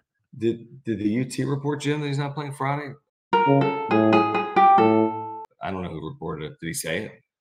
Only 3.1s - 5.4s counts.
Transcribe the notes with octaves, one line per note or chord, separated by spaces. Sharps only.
A#4
C#3
A4
A2 G#4
G#4
G#4
G4
A2 A4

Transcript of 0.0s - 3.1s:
did did the ut report jim that he's not playing friday